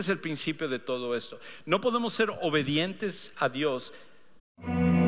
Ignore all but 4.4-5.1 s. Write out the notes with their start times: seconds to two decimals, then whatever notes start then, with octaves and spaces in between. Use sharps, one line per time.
4.62 F2 D3 F3 B3